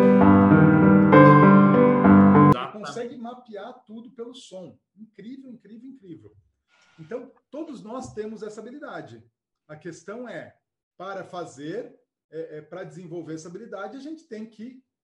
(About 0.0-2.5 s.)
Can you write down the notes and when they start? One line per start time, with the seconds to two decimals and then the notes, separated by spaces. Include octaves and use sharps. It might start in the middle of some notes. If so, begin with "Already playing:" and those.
Already playing: G3 B3
0.21 G2
0.51 D#3
0.82 G3
1.12 D3 C5
1.43 G3
1.74 B3
2.04 G2
2.35 D3